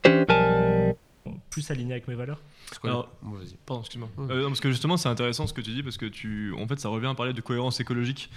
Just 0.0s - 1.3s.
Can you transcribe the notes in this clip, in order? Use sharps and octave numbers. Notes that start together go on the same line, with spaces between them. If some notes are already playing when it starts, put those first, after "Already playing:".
E3 C#4 D4 G4 C5
B1 F3 G3 A#4 G#5 A5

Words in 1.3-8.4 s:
plus aligné avec mes valeurs. Alors- Bon, vas-y. Pardon, excuse-moi. Ouais. Euh, non, parce que justement, c'est intéressant ce que tu dis, parce que tu, en fait, ça revient à parler de cohérence écologique.